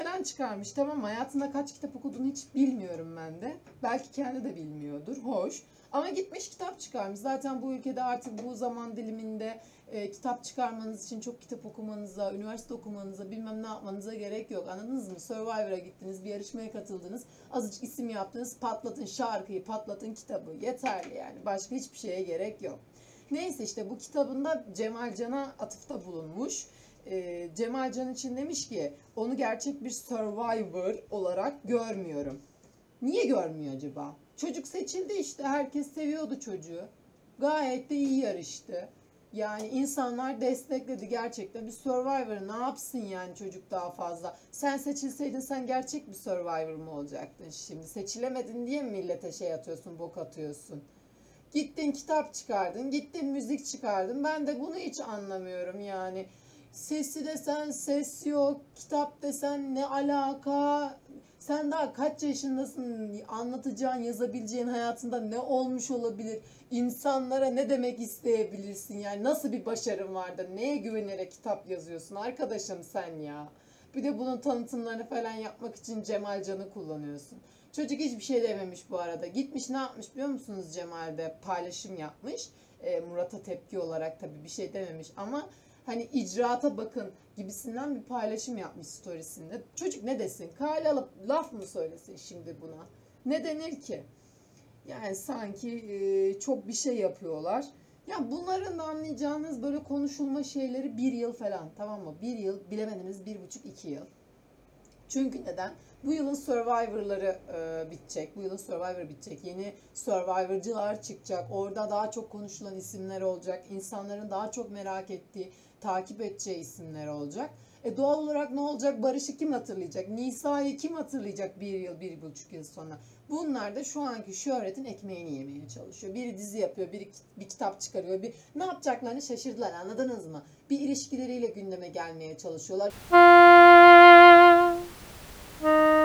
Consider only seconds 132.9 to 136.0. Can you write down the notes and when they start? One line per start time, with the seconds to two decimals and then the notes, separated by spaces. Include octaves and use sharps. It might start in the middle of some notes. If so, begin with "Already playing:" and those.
133.13 F4
135.62 D#4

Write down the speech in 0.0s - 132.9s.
falan çıkarmış. Tamam hayatında kaç kitap okuduğunu hiç bilmiyorum ben de. Belki kendi de bilmiyordur. Hoş. Ama gitmiş kitap çıkarmış. Zaten bu ülkede artık bu zaman diliminde e, kitap çıkarmanız için çok kitap okumanıza, üniversite okumanıza, bilmem ne yapmanıza gerek yok. Anladınız mı? Survivor'a gittiniz, bir yarışmaya katıldınız. Azıcık isim yaptınız, patlatın şarkıyı, patlatın kitabı. Yeterli yani. Başka hiçbir şeye gerek yok. Neyse işte bu kitabında Cemal Can'a atıfta bulunmuş. Ee, Cemal Can için demiş ki onu gerçek bir survivor olarak görmüyorum. Niye görmüyor acaba? Çocuk seçildi işte. Herkes seviyordu çocuğu. Gayet de iyi yarıştı. Yani insanlar destekledi gerçekten. Bir Survivor ne yapsın yani çocuk daha fazla? Sen seçilseydin sen gerçek bir Survivor mu olacaktın şimdi? Seçilemedin diye mi millete şey atıyorsun, bok atıyorsun? Gittin kitap çıkardın, gittin müzik çıkardın. Ben de bunu hiç anlamıyorum yani. Sesi desen ses yok, kitap desen ne alaka? Sen daha kaç yaşındasın? Anlatacağın, yazabileceğin hayatında ne olmuş olabilir? İnsanlara ne demek isteyebilirsin? Yani nasıl bir başarın var da neye güvenerek kitap yazıyorsun arkadaşım sen ya? Bir de bunun tanıtımlarını falan yapmak için Cemal Can'ı kullanıyorsun. Çocuk hiçbir şey dememiş bu arada. Gitmiş ne yapmış biliyor musunuz Cemal'de? Paylaşım yapmış. E, Murat'a tepki olarak tabii bir şey dememiş ama hani icraata bakın gibisinden bir paylaşım yapmış storiesinde. Çocuk ne desin? Kale alıp laf mı söylesin şimdi buna? Ne denir ki? Yani sanki e, çok bir şey yapıyorlar. Ya bunların da anlayacağınız böyle konuşulma şeyleri bir yıl falan tamam mı? Bir yıl bilemediniz bir buçuk iki yıl. Çünkü neden? Bu yılın Survivor'ları e, bitecek. Bu yılın Survivor bitecek. Yeni Survivor'cılar çıkacak. Orada daha çok konuşulan isimler olacak. İnsanların daha çok merak ettiği, takip edeceği isimler olacak. E doğal olarak ne olacak? Barış'ı kim hatırlayacak? Nisa'yı kim hatırlayacak bir yıl, bir buçuk yıl sonra? Bunlar da şu anki şöhretin ekmeğini yemeye çalışıyor. Biri dizi yapıyor, biri bir kitap çıkarıyor. Bir ne yapacaklarını şaşırdılar anladınız mı? Bir ilişkileriyle gündeme gelmeye çalışıyorlar.